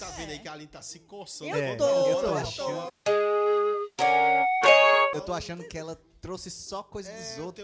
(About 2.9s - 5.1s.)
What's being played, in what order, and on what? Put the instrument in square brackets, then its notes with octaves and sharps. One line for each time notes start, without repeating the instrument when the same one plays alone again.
[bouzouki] G#3 [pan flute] G#4
[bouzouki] D3 C#4 A#4 [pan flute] F#5
[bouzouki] D#4 G#4 A#4 [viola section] C#5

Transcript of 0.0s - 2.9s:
Tá vendo aí que a Aline tá se coçando. Eu É, tô, Eu tô, eu achando, tô.